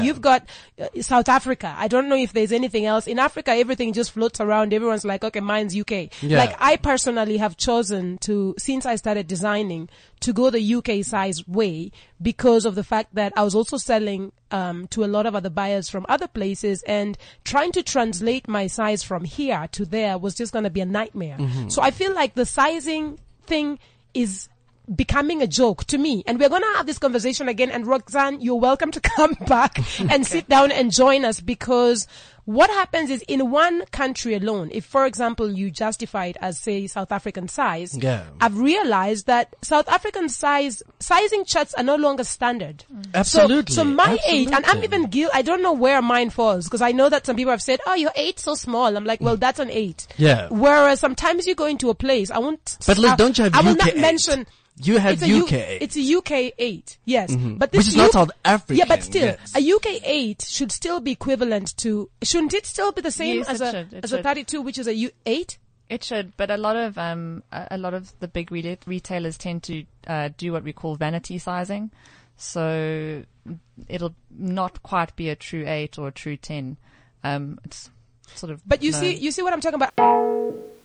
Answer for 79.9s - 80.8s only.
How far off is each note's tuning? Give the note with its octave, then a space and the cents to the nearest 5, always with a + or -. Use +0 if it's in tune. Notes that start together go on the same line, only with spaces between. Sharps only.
A#3 +45 A4 -35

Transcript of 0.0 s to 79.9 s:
you've got uh, South Africa. I don't know if there's anything else. In Africa, everything just floats around. Everyone's like, okay, mine's UK. Yeah. Like, I personally have chosen to, since I started designing, to go the UK size way because of the fact that I was also selling um, to a lot of other buyers from other places and trying to translate my size from here to there was just going to be a nightmare. So I feel like the sizing thing is becoming a joke to me. And we're going to have this conversation again. And Roxanne, you're welcome to come back and sit down and join us because what happens is in one country alone, if for example you justify it as say South African size, Yeah. I've realized that South African size, sizing charts are no longer standard. Absolutely. So, so my eight, and I'm even guilt, I don't know where mine falls because I know that some people have said, oh, your eight's so small. I'm like, well, that's an eight. Yeah. Whereas sometimes you go into a place, I won't. But look, I- don't you have I will UK not eight? mention. You have it's a U- UK eight. It's a UK eight, yes. Mm-hmm. But this Which is not U- South African, Yeah, but still, yes. a UK eight should still be equivalent to. Shouldn't it still be the same Yes, as a should, as a 32, which is a U eight? It should, but a lot of um, a lot of the big rela- retailers tend to uh, do what we call vanity sizing, so it'll not quite be a true eight or a true ten. Um, it's sort of. But you see, you see what I'm talking about.